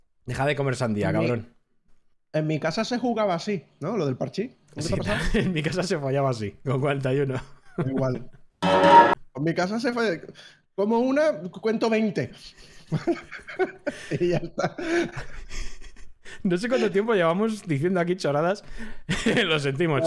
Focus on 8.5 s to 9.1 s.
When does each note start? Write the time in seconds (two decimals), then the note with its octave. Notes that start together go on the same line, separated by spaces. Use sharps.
8.62 F#2
8.72 G#2
8.83 G#2
8.90 C3
8.95 A#2